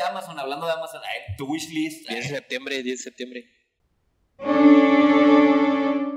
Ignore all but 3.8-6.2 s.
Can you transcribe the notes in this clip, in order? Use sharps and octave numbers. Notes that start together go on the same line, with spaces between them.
C#4 D4 A4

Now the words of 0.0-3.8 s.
Amazon, hablando de Amazon, tu wish list. 10 de septiembre, 10 de septiembre.